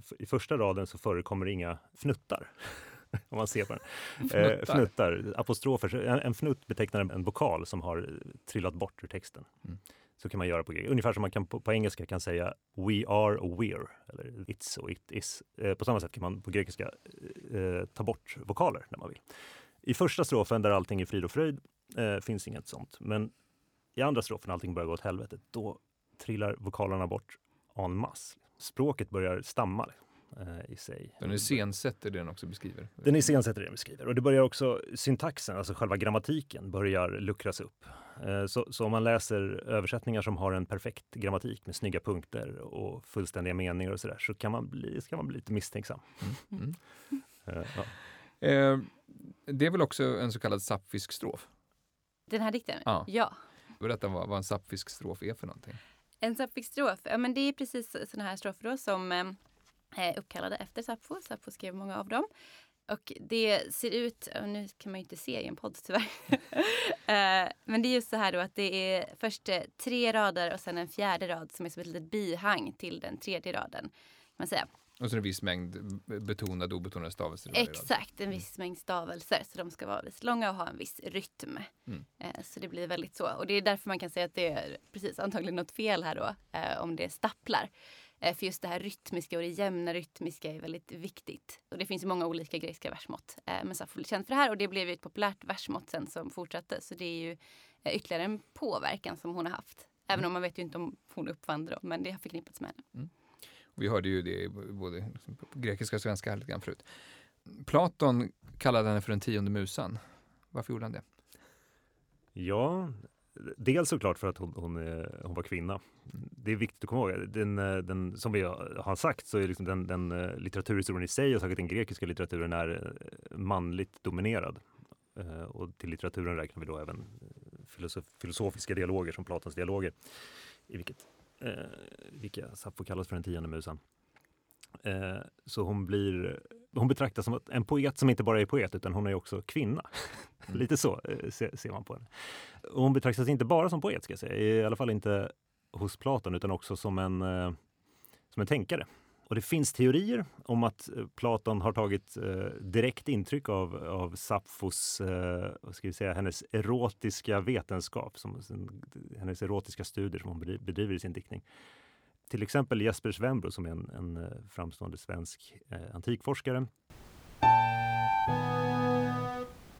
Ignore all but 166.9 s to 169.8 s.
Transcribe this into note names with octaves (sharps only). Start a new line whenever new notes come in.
A#2 G5 A5
A#2 D#3 B3 G#5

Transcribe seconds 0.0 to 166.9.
i första raden så förekommer inga fnuttar. om man ser på den. Fnuttar? Eh, fnuttar apostrofer. En, en fnutt betecknar en, en vokal som har trillat bort ur texten. Mm. Så kan man göra på grekiska. Ungefär som man kan på, på, engelska kan säga we are och we're, eller it's och it is. Eh, på samma sätt kan man på grekiska eh, ta bort vokaler när man vill. I första strofen där allting är frid och fröjd eh, finns inget sånt. Men i andra strofen, när allting börjar gå åt helvete, då trillar vokalerna bort en masse. Språket börjar stamma eh, i sig. Den iscensätter det den också beskriver? Den iscensätter det den beskriver. Och det börjar också syntaxen, alltså själva grammatiken, börjar luckras upp. Eh, så, så, om man läser översättningar som har en perfekt grammatik med snygga punkter och fullständiga meningar och sådär, så kan man bli, ska man bli lite misstänksam. Mm. Mm. Eh, ja. Eh, det är väl också en så kallad sapfisk strof? Den här dikten? Ja. ja. Berätta vad, vad en sapfisk strof är för någonting. En Sapphic-strof, ja men det är precis sådana här strofer då som eh, är uppkallade efter Sappho. Sappho skrev många av dem. Och det ser ut, nu kan man ju inte se i en podd tyvärr. Eh, men det är just så här då att det är först eh, tre rader och sen en fjärde rad som är som ett litet bihang till den tredje raden. Kan man säga. Och så en viss mängd betonade och obetonade stavelser. Exakt, en viss mängd stavelser. Så de ska vara viss långa och ha en viss rytm. Mm. Eh, så det blir väldigt så. Och det är därför man kan säga att det är precis antagligen något fel här då. Eh, om det stapplar. Eh, för just det här rytmiska och det jämna rytmiska är väldigt viktigt. Och det finns många olika grekiska versmått. Men Sappho blev känd för det här och det blev ju ett populärt versmått sen som fortsatte. Så det är ju ytterligare en påverkan som hon har haft. Även mm. om man vet ju inte om hon uppfann det då, men det har förknippats med henne. Vi hörde ju det både på grekiska och svenska lite grann förut. Platon kallade henne för den tionde musan. Varför gjorde han det? Ja, dels såklart för att hon, hon, hon var kvinna. Det är viktigt att komma ihåg. Den, den, som vi har sagt så är liksom den, den eh, litteraturhistorien i sig och särskilt den grekiska litteraturen är eh, manligt dominerad. Eh, och till litteraturen räknar vi då även filosof, filosofiska dialoger som Platons dialoger. I vilket eh, vilka Sappho kallas för den tionde musen. Eh, så hon blir hon betraktas som en poet som inte bara är poet utan hon är också kvinna. Mm. Lite så eh, ser, ser, man på henne. Hon betraktas inte bara som poet, ska jag säga. i alla fall inte hos Platon utan också som en, eh, som en tänkare. Och det finns teorier om att eh, Platon har tagit eh, direkt intryck av, av Sapfos, eh, ska vi säga, hennes erotiska vetenskap, som, hennes erotiska studier som hon bedriver i sin diktning. Till exempel Jesper Svenbro som är en, en eh, framstående svensk eh, antikforskare